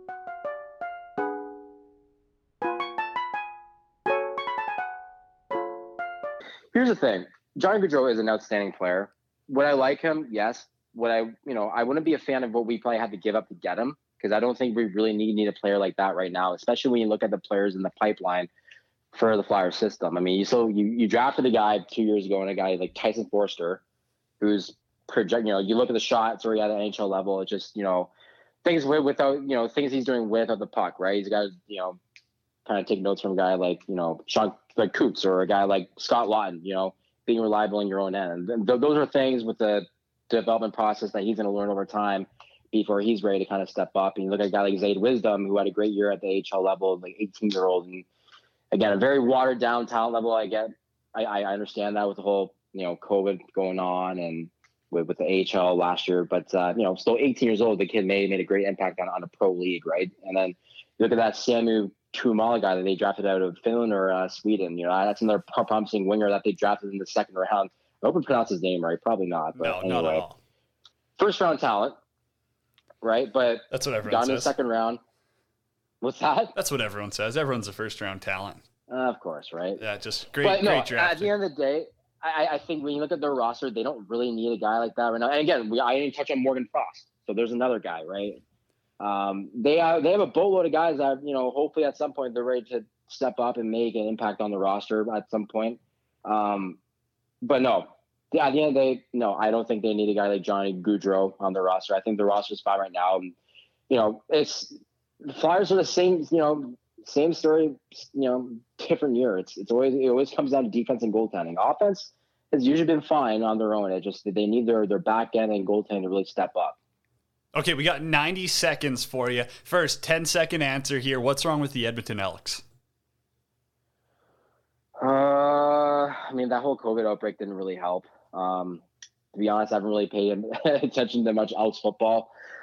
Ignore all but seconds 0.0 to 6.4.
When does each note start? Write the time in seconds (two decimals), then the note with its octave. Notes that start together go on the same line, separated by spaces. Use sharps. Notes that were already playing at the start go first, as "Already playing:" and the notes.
Already playing: F#4
0.09 F#5
0.27 F5
0.45 D5
0.81 F5
1.18 D4 G#4 B4 F#5
2.62 F4 B4 G#5
2.80 C#6
2.98 A5
3.16 B5
3.34 G#5
4.06 F#4 A4 C#5 G#5
4.38 C#6
4.47 B5
4.58 A5
4.68 G#5
4.78 F#5
5.51 F4 A4 C#5 B5
5.99 F5
6.23 D5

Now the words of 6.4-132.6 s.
here's the thing Johnny Gaudreau is an outstanding player. Would I like him? Yes. Would I, you know, I wouldn't be a fan of what we probably had to give up to get him because I don't think we really need, need a player like that right now, especially when you look at the players in the pipeline for the Flyer system. I mean, you so you you drafted a guy two years ago and a guy like Tyson Foerster, who's project. You know, you look at the shots he at the NHL level. It's just you know things with, without you know things he's doing without the puck. Right, he's got you know kind of take notes from a guy like you know Sean like Coots or a guy like Scott Laughton. You know, being reliable in your own end. And th- those are things with the development process that he's going to learn over time before he's ready to kind of step up. And you look at a guy like Zayde Wisdom, who had a great year at the AHL level, like 18 year old, and again, a very watered down talent level. I get, I, I understand that with the whole, you know, COVID going on and with, with the AHL last year, but, uh, you know, still 18 years old, the kid made, made a great impact on, on a pro league. Right. And then look at that Samu Tuomaala guy that they drafted out of Finland or uh, Sweden. You know, that's another promising winger that they drafted in the second round. I hope I pronounce his name right. Probably not. But no, anyway. not at all. First round talent, right? But that's what everyone got says. in the second round. What's that? That's what everyone says. Everyone's a first round talent. Uh, of course, right? Yeah, just great, but no, great draft. At the end of the day, I, I, think when you look at their roster, they don't really need a guy like that right now. And again, we, I didn't touch on Morgan Frost, so there's another guy, right? Um, they have they have a boatload of guys that you know. Hopefully, at some point, they're ready to step up and make an impact on the roster at some point. Um, but no, at the end of the day, no, I don't think they need a guy like Johnny Gaudreau on the roster. I think the roster is fine right now. And, you know, it's the Flyers are the same. You know, same story. You know, different year. It's it's always it always comes down to defense and goaltending. Offense has usually been fine on their own. It just they need their their back end and goaltending to really step up. Okay, we got 90 seconds for you. First, 10 second answer here. What's wrong with the Edmonton Elks? Uh, I mean, that whole COVID outbreak didn't really help. Um, to be honest, I haven't really paid attention to much else football